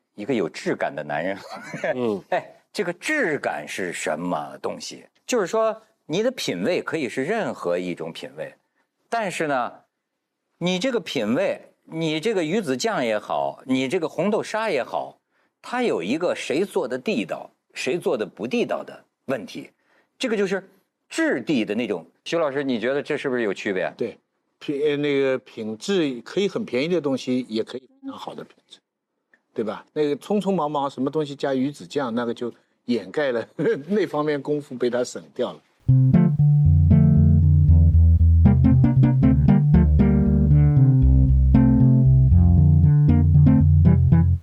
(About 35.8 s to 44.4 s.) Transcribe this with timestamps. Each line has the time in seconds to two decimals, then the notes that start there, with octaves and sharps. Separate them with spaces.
35.89 C3
36.13 D3 F3 A3
36.39 D3
36.65 F2
36.91 D3 F3 A3
37.16 F2
37.42 D3
37.68 E2
37.93 E2
38.20 E2
38.45 C3 G3 A#3
38.64 A3 C4
38.71 C3
38.84 A#3 D4
38.96 C3
39.03 A#3 D4
39.22 D2 A3 C4
39.48 D3 G3 A#3
39.74 D2 F3 A3
39.99 D2 G3 A#3
40.26 D2
40.51 D3
40.76 C3
41.02 C2
41.28 C2
41.54 C3 A3 C4
41.80 C3
42.05 C2
42.31 F2
42.57 D3
42.83 D3
43.08 F2 A#3 D4
43.34 D3
43.46 A3 C4
43.60 F2
43.85 C3 E3 G3
44.11 F2 E3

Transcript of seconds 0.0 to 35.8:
一个有质感的男人，嗯，哎，这个质感是什么东西？就是说，你的品味可以是任何一种品味，但是呢。你这个品味，你这个鱼子酱也好，你这个红豆沙也好，它有一个谁做的地道，谁做的不地道的问题，这个就是质地的那种。徐老师，你觉得这是不是有区别？对，品那个品质可以很便宜的东西，也可以非常好的品质，对吧？那个匆匆忙忙什么东西加鱼子酱，那个就掩盖了那方面功夫被他省掉了。